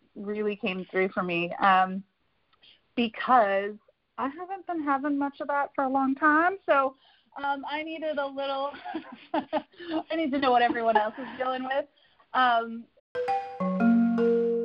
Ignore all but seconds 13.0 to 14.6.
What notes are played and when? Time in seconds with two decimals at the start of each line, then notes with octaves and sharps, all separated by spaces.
13.15 B4
13.28 G5
13.60 F#3
13.80 A#3
14.18 A#4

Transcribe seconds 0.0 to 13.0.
really came through for me um, because I haven't been having much of that for a long time. So um, I needed a little. I need to know what everyone else is dealing with. Um,